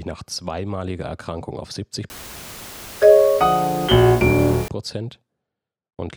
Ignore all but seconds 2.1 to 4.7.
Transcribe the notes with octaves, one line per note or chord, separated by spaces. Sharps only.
G#4 C#5 D#5
D3 F3 F4 F#5 D#6
A#1 F#4 F#7 G7
D#1 F#3 D4 D7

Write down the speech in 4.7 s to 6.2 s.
Prozent und